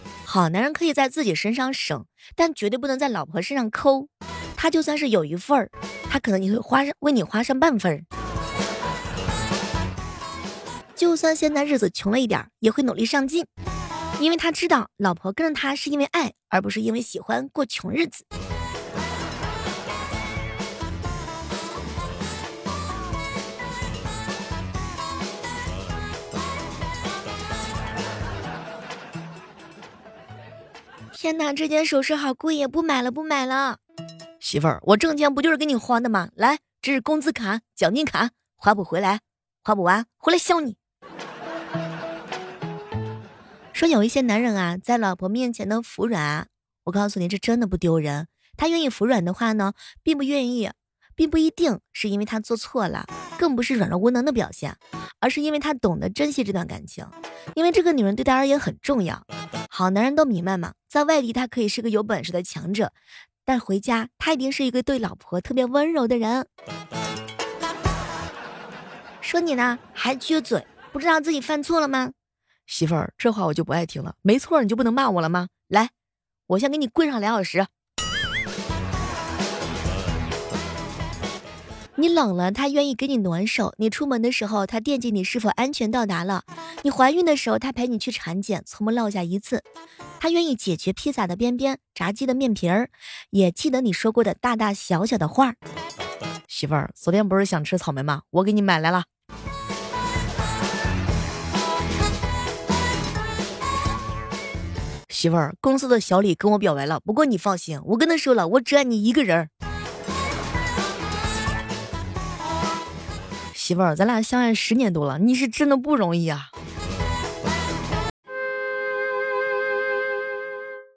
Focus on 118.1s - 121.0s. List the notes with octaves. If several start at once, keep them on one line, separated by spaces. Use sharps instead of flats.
G#4 C5